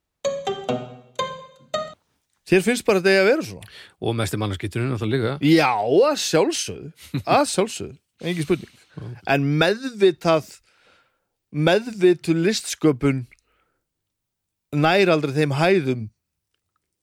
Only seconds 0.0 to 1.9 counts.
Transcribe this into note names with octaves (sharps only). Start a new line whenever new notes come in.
C#5
G4
B2
C5
D#5